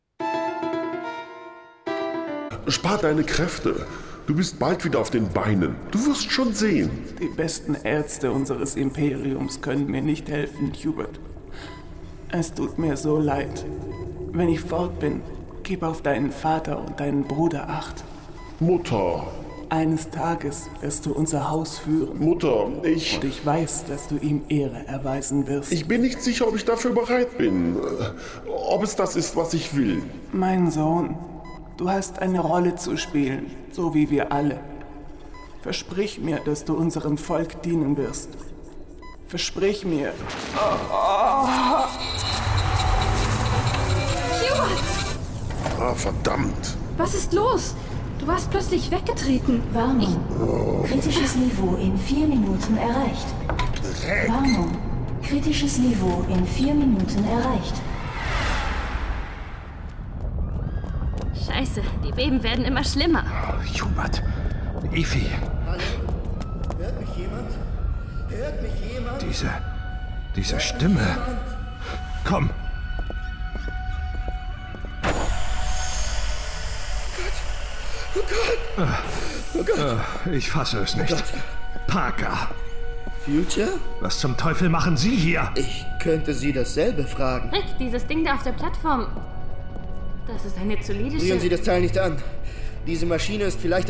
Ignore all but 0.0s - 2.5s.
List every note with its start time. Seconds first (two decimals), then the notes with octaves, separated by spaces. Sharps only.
0.20 E4 A5
0.34 E4
0.48 F4
0.62 E4
0.73 E4
0.83 E4
0.93 F4
1.04 A#4
1.87 E4 G4
2.00 E4
2.14 E4
2.27 D4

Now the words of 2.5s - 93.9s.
Spar deine Kräfte. Du bist bald wieder auf den Beinen. Du wirst schon sehen. Die besten Ärzte unseres Imperiums können mir nicht helfen, Hubert. Es tut mir so leid. Wenn ich fort bin, gib auf deinen Vater und deinen Bruder acht. Mutter. Eines Tages wirst du unser Haus führen. Mutter, ich... Und ich weiß, dass du ihm Ehre erweisen wirst. Ich bin nicht sicher, ob ich dafür bereit bin. Ob es das ist, was ich will. Mein Sohn, du hast eine Rolle zu spielen, so wie wir alle. Versprich mir, dass du unserem Volk dienen wirst. Versprich mir. Hubert, Ah, verdammt. was ist los? Du warst plötzlich weggetreten. Warnung. Kritisches Niveau in vier Minuten erreicht. Warnung. Kritisches Niveau in vier Minuten erreicht. Scheiße, die Beben werden immer schlimmer. Hubert, Evi, Hört mich jemand? Hört mich jemand? diese, diese Stimme. Komm, Gott! Oh Gott! äh, ich fasse es nicht. Parker, Future? was zum Teufel machen Sie hier? Ich könnte Sie dasselbe fragen. Rick, dieses Ding da auf der Plattform. Das ist eine zulidische... Rühren Sie das Teil nicht an. Diese Maschine ist vielleicht